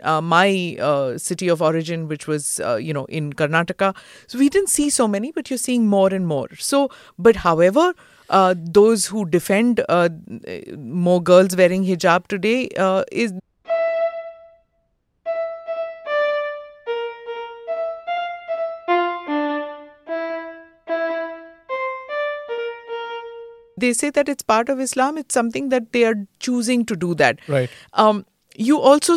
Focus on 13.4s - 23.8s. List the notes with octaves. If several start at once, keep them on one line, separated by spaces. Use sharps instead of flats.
E5
E5
E5
D5
A#4
A#4
E5
F5
E5
F4
D4
E4
E4
C5
D5
A#4
A#4